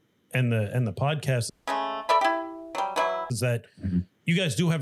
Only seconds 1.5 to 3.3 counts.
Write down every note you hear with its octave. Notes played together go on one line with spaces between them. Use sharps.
C#3 G#3 A3
A4 D5 E5 B5
E4 G4
F#3 G3
E3 F#3 E4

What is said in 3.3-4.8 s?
is that you guys do have